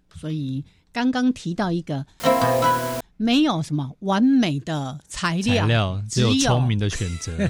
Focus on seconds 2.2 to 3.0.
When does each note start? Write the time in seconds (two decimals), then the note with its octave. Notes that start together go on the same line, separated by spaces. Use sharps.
2.23 A#3 C4 E4
2.41 B2
2.62 E4 B4 B5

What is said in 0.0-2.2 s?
所以刚刚提到一个